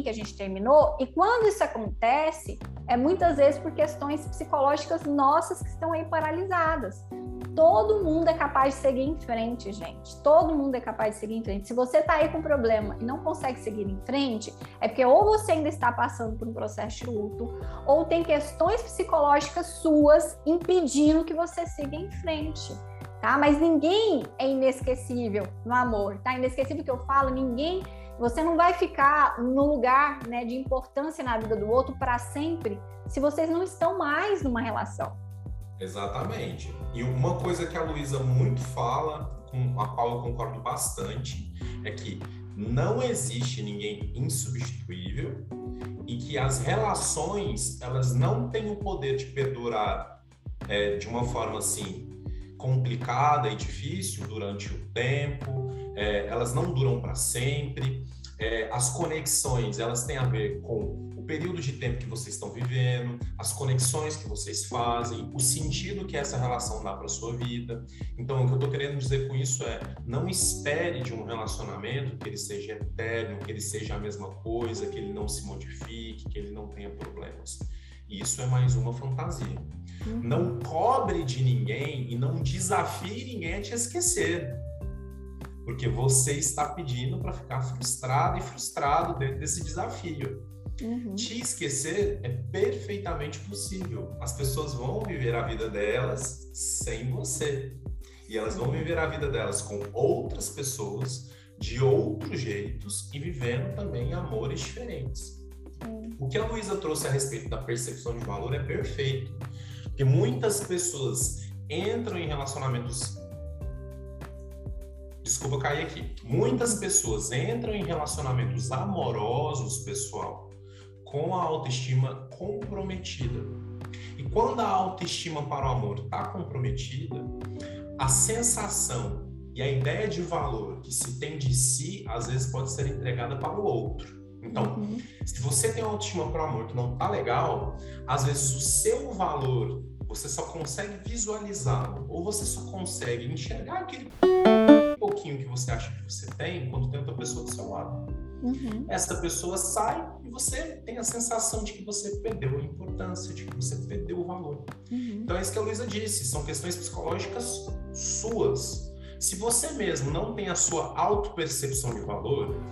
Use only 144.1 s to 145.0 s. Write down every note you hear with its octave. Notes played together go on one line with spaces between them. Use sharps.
F#4
A3
D4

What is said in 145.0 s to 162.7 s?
pouquinho que você acha que você tem quando tem outra pessoa do seu lado. Uhum. Essa pessoa sai e você tem a sensação de que você perdeu a importância, de que você perdeu o valor. Uhum. Então é isso que a Luísa disse, são questões psicológicas suas. Se você mesmo não tem a sua autopercepção de valor,